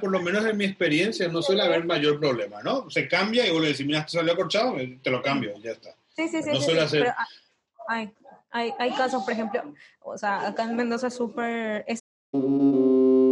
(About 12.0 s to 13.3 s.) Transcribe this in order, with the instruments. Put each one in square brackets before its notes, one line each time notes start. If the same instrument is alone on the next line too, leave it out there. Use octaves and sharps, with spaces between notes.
[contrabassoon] C#3
C3
C#3
C#3
C3